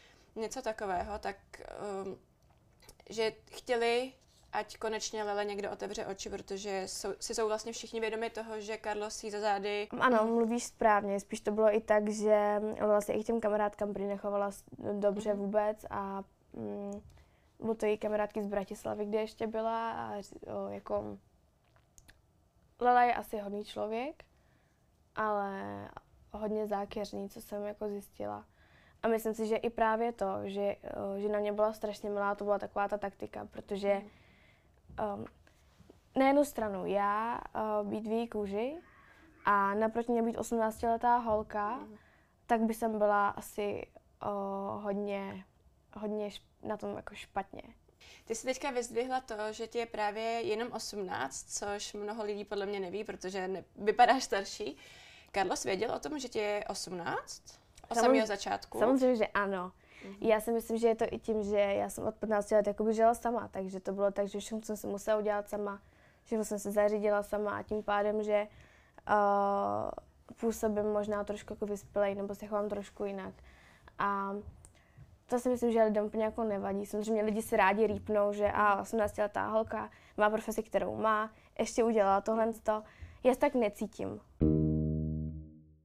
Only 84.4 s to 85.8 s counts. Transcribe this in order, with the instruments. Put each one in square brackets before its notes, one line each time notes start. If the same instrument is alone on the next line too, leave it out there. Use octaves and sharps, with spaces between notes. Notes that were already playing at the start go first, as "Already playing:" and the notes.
[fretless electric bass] D#2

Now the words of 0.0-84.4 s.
něco takového, tak um, že chtěli, ať konečně Lele někdo otevře oči, protože jsou, si jsou vlastně všichni vědomi toho, že Carlos jí za zády Ano, mluvíš správně, spíš to bylo i tak, že vlastně i těm kamarádkám prý nechovala dobře Mhm. vůbec a mm, bylo to její kamarádky z Bratislavy, kde ještě byla a o, jako Lela je asi hodný člověk, ale hodně zákeřný, co jsem jako zjistila. A myslím si, že i právě to, že, že na mě byla strašně milá, to byla taková ta taktika, protože um, na jednu stranu já uh, být v její kůži a naproti mě být 18-letá holka, tak by jsem byla asi uh, hodně, hodně šp- na tom jako špatně. Ty jsi teďka vyzdvihla to, že ti je právě jenom 18, což mnoho lidí podle mě neví, protože ne, vypadáš starší. Carlos věděl o tom, že ti je 18? Od samého začátku? Samozřejmě, že ano. Mm-hmm. Já si myslím, že je to i tím, že já jsem od 15 let jakoby žila sama, takže to bylo tak, že všechno jsem se musela udělat sama, všechno jsem se zařídila sama a tím pádem, že uh, působím možná trošku jako vyspělej nebo se chovám trošku jinak. A to si myslím, že lidem úplně jako nevadí. Samozřejmě lidi si rádi rýpnou, že a 18 letá holka má profesi, kterou má, ještě udělala tohle. Já se tak necítím.